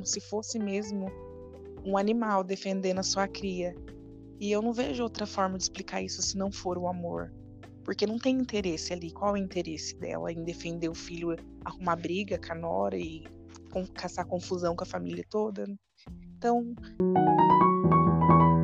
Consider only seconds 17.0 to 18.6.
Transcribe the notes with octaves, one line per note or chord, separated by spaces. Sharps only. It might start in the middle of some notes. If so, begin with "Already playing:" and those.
Already playing: F#3
D#3 F#5
G#5
F#3 A#5
B5
F#3 C#6
E2
C#6
E2
B5
E2 C#6
B5